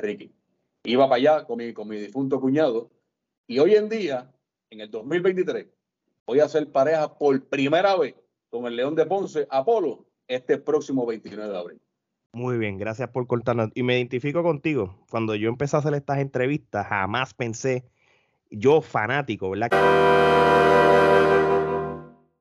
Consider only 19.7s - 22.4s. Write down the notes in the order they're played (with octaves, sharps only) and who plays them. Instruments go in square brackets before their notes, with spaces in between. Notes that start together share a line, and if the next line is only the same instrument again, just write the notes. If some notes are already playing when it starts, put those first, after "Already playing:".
[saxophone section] D#2 D#3 G3 B3 F4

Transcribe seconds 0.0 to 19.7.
Ricky. Iba para allá con mi, con mi difunto cuñado. Y hoy en día en el 2023 voy a hacer pareja por primera vez con el León de Ponce, Apolo, este próximo 29 de abril. Muy bien, gracias por cortarnos. Y me identifico contigo. Cuando yo empecé a hacer estas entrevistas, jamás pensé, yo fanático, ¿verdad?